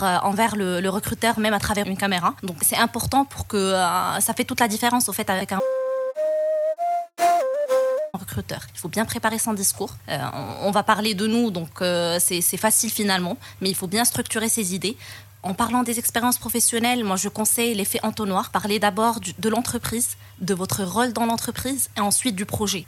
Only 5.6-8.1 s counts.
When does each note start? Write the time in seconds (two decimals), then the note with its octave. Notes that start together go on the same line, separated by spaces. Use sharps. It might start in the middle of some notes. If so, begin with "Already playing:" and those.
Already playing: C5
6.16 D#5
6.78 F5
7.20 F5
7.41 C5
7.55 D5
7.68 C5
7.98 D#5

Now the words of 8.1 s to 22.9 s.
recruteur. Il faut bien préparer son discours. Euh, on, on, va parler de nous, donc euh, c'est facile finalement, mais il faut bien structurer ses idées. En parlant des expériences professionnelles, moi je conseille l'effet entonnoir. Parlez d'abord de l'entreprise, de votre rôle dans l'entreprise et ensuite du projet.